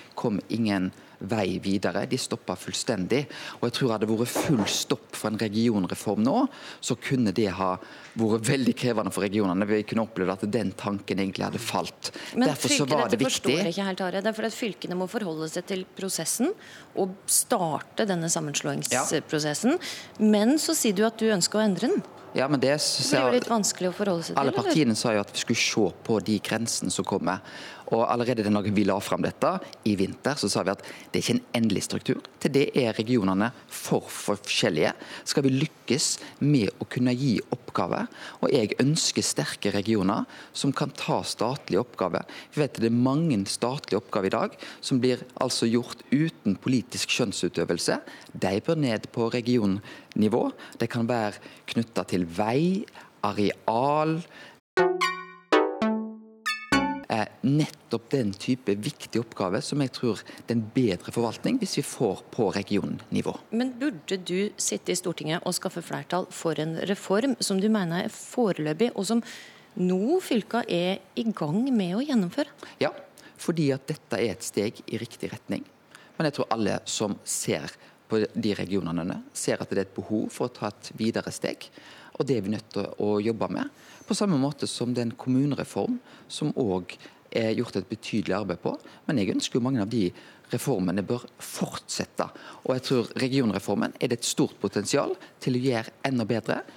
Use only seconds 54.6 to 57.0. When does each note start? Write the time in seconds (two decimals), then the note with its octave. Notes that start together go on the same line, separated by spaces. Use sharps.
54.77 F3 F#4
55.01 C6 C#6 F#6 A#6 D7
55.52 D#4 F#4 G4 A4 B4 C#5
55.82 A3
56.46 D#6 A6 C#7 E7
56.72 C2 C#4 A5 F#6 C#7 D7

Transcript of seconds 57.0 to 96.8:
nettopp den type viktige oppgave som jeg tror det er en bedre forvaltning hvis vi får på regionnivå. Men burde du sitte i Stortinget og skaffe flertall for en reform som du mener er foreløpig, og som nå fylka er i gang med å gjennomføre? Ja, fordi at dette er et steg i riktig retning. Men jeg tror alle som ser på de regionene, ser at det er et behov for å ta et videre steg. Og det er vi nødt til å jobbe med. På samme måte som det er en kommunereform som òg er gjort et betydelig arbeid på. Men jeg ønsker jo mange av de reformene bør fortsette. Og jeg tror regionreformen er det et stort potensial til å gjøre enda bedre.